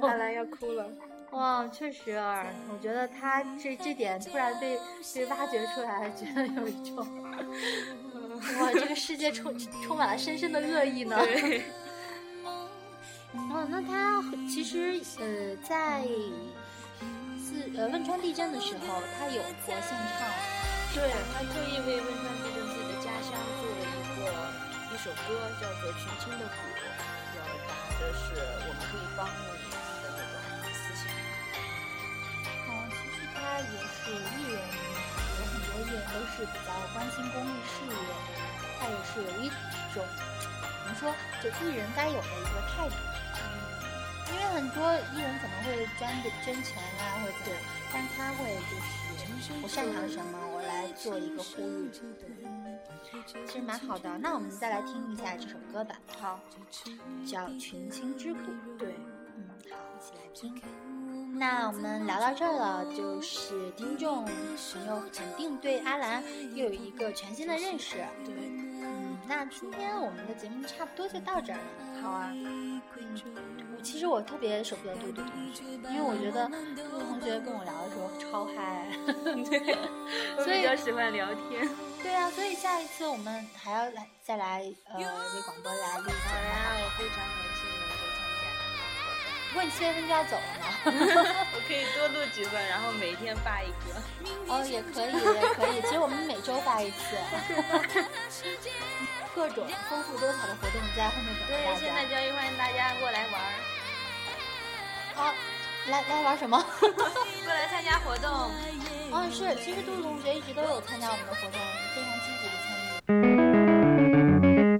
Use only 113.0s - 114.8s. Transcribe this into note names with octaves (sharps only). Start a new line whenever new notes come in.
G#3
B3
E4
G#3
E4
D3
C#4
D3
F#2
C#4
G#3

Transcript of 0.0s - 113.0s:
阿兰要哭了。哇，确实啊，我觉得他这这点突然被被挖掘出来，觉得有一种，哇，这个世界充充满了深深的恶意呢。对，哦，那他其实呃，在四呃汶川地震的时候，他有过献唱，对，他特意为汶川地震自己的家乡做了一个一首歌，叫做《群青的鼓》，表达的是我们可以帮助你的那种思想。哦，其实他也是艺人，有很多艺人都是比较关心公益事业，他也是有一种怎么说，就艺人该有的一个态度。因为很多艺人可能会捐的捐钱啊，或者怎么样，但他会就是我擅长什么，我来做一个呼吁，对，其实蛮好的。那我们再来听一下这首歌吧，好，叫《群星之谷》。对，嗯，好，一起来听。那我们聊到这儿了，就是听众朋友肯定对阿兰又有一个全新的认识。对，嗯，那今天我们的节目差不多就到这儿了。好啊，我其实我特别舍不得杜杜同学，因为我觉得杜杜同学跟我聊的时候超嗨。我所以比较喜欢聊天。对啊，所以下一次我们还要来再来呃为广播来录好节呀，目。我非常荣幸能够参加。不过你七月份就要走了吗？我可以多录几份，然后每天发一个。哦，也可以，也可以。其实我们每周发一次，各种丰富多彩的活动在后面等着大，家。对现在就要欢迎大家过来玩儿，啊，来来玩什么？过来参加活动。哦，是，其实杜杜同学一直都有参加我们的活动，非常积极的参与。